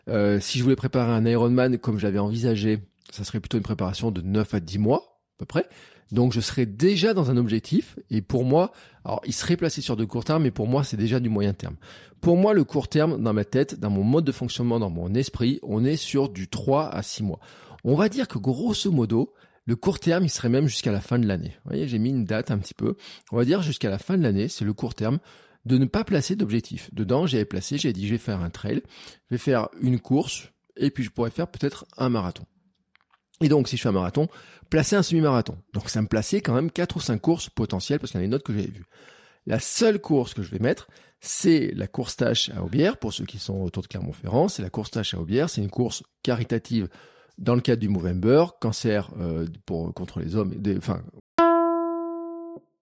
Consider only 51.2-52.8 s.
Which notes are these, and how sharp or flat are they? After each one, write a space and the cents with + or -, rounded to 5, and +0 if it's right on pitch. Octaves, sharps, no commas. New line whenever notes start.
E4 +35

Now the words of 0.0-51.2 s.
si je voulais préparer un Ironman comme je l'avais envisagé, ça serait plutôt une préparation de 9 à 10 mois à peu près. Donc je serais déjà dans un objectif et pour moi, alors il serait placé sur de court terme, mais pour moi c'est déjà du moyen terme. Pour moi le court terme dans ma tête, dans mon mode de fonctionnement, dans mon esprit, on est sur du 3 à 6 mois. On va dire que grosso modo, le court terme, il serait même jusqu'à la fin de l'année. Vous voyez, j'ai mis une date un petit peu. On va dire jusqu'à la fin de l'année, c'est le court terme de ne pas placer d'objectif. Dedans, j'avais placé, j'ai dit, je vais faire un trail, je vais faire une course, et puis je pourrais faire peut-être un marathon. Et donc, si je fais un marathon, placer un semi-marathon. Donc, ça me plaçait quand même quatre ou cinq courses potentielles parce qu'il y en a une autre que j'avais vues. La seule course que je vais mettre, c'est la course tâche à Aubière. Pour ceux qui sont autour de Clermont-Ferrand, c'est la course tâche à Aubière. C'est une course caritative dans le cadre du Movember, cancer euh, pour contre les hommes, enfin